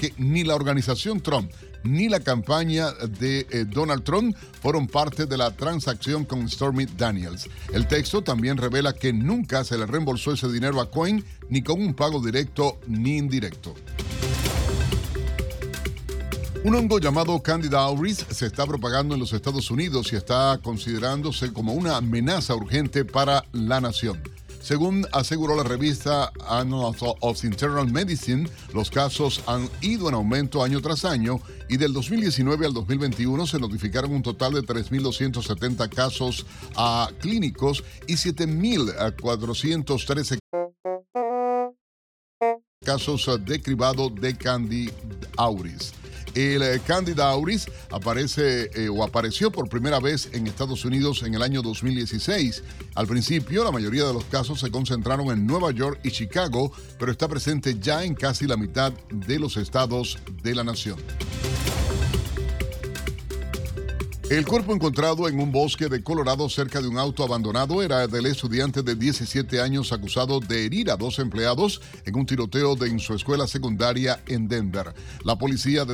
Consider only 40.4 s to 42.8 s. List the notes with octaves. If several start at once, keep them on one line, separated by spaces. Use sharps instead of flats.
F3
F#3
B3
A#3
B3
A#3